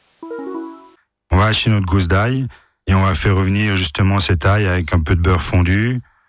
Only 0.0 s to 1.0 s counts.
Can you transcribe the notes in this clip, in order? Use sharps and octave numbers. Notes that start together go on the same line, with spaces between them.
E4
A#4
C#4
F#4
E4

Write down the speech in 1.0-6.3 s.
On va hacher notre gousse d'ail et on va faire revenir justement cette ail avec un peu de beurre fondu,